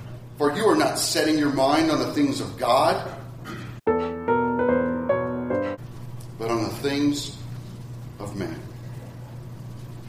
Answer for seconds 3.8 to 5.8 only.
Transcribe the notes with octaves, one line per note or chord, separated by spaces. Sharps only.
E2 A4
B2 A#4
B4
E2 C5
B2 C#5
G2 C5